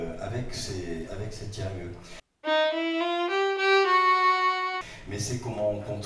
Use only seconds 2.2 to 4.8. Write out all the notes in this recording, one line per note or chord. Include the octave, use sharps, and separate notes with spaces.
D#4
E4
F4
G4
G4
F#4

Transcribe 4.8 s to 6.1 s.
Mais c'est comment on,